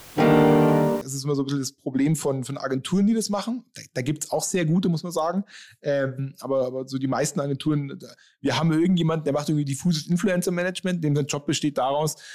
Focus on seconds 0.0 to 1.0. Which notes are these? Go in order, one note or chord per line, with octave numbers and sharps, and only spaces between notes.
D3 D#3 G3 A#3 D4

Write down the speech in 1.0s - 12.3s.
Das ist immer so ein bisschen das Problem von, von Agenturen, die das machen. Da, da gibt's auch sehr gute, muss man sagen. Ähm, aber, aber so die meisten Agenturen, da, wir haben irgendjemanden, der macht irgendwie diffuses Influencer Management, dem sein Job besteht daraus,